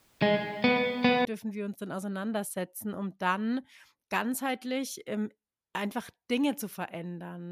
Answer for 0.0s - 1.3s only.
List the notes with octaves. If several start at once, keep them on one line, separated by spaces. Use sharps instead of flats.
G#3
B3
B3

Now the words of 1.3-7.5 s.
dürfen wir uns dann auseinandersetzen, um dann ganzheitlich ähm, einfach Dinge zu verändern,